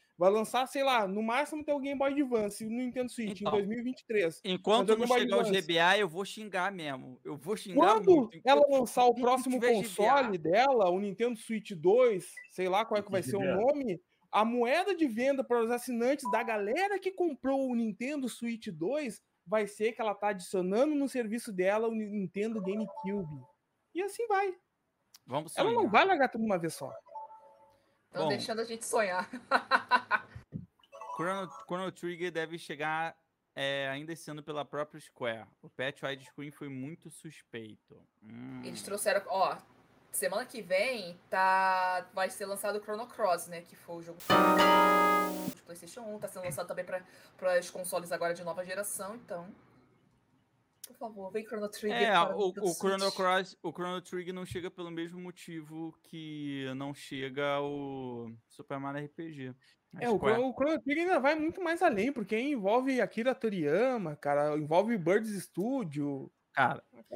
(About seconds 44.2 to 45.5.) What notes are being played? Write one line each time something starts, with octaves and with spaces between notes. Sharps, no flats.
F#3 G3 C4 D#4 F4 A#4 D5 D#6
G#4 D5 A#5 B5 F6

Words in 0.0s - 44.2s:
Vai lançar, sei lá, no máximo tem o Game Boy Advance no Nintendo Switch Então. em 2023. Enquanto não chegar o. GBA, eu vou xingar mesmo. Eu vou xingar Quando muito. ela Enquanto- lançar o próximo console GBA, dela, o Nintendo Switch 2, sei lá qual é que vai ser o nome, a moeda de venda para os assinantes da galera que comprou o Nintendo Switch 2 vai ser que ela tá adicionando no serviço dela o Nintendo GameCube. E assim vai. Vamos Ela não vai largar tudo de uma vez só. Estão deixando a gente sonhar. Chrono, Chrono Trigger deve chegar é, ainda esse ano pela própria Square. O patch widescreen foi muito suspeito. Hum. Eles trouxeram, ó, semana que vem tá vai ser lançado o Chrono Cross, né, que foi o jogo